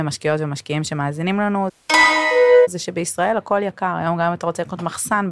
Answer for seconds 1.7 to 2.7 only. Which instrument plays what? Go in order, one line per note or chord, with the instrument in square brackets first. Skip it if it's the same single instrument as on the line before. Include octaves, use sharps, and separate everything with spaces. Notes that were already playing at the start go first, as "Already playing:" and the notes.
[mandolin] D#4 B5
[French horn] B4